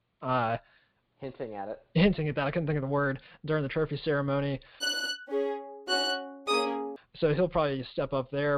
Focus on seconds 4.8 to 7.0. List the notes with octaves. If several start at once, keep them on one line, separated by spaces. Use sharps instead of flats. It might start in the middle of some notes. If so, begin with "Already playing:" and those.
Already playing: F#6
C#4 G#4
C#4 F#4 F#6
A#3 C#4 G#4 D#6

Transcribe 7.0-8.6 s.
so he'll probably step up there.